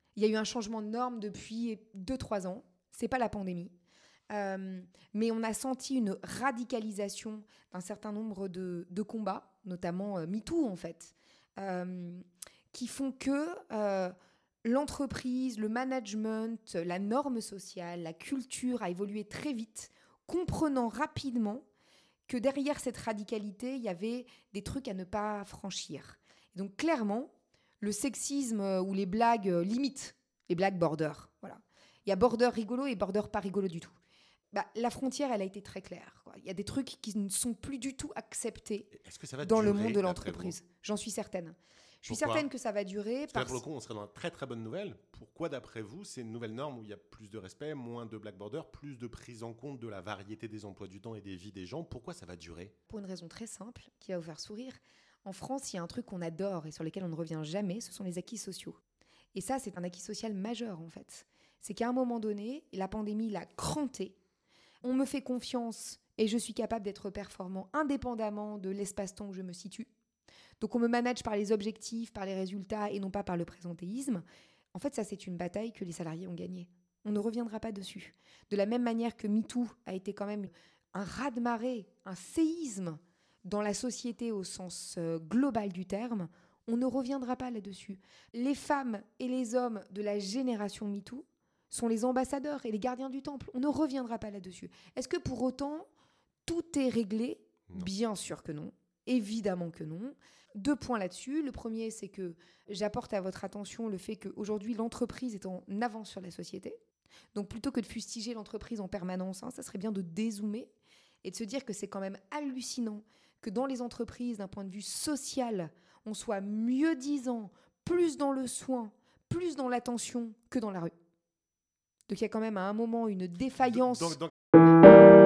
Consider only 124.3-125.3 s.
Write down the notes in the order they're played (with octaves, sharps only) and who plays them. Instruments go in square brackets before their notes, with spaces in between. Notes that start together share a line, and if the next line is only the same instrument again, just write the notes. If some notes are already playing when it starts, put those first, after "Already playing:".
[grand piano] E3
G3 A#3